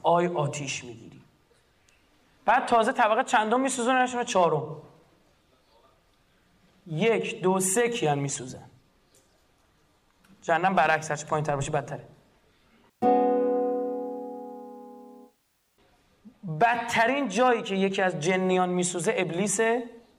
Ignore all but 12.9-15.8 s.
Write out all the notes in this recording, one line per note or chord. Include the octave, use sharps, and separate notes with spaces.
G#3 B3 C#4 F#4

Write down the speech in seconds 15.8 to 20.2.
بدترین جایی که یکی از جنیان میسوزه ابلیسه